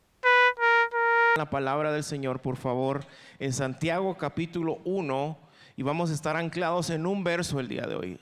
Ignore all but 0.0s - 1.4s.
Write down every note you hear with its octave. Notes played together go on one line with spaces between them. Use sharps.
B4
A#4
A#4